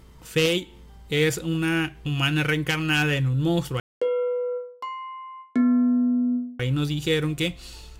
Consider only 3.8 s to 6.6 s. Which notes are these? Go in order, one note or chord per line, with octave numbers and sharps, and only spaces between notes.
B4
C6
B3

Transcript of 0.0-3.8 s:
Faye es una humana reencarnada en un monstruo.